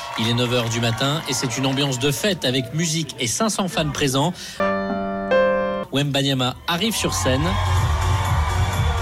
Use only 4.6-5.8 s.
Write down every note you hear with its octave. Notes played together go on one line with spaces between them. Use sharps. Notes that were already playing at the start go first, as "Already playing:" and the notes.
Already playing: G2 D5
G2
C5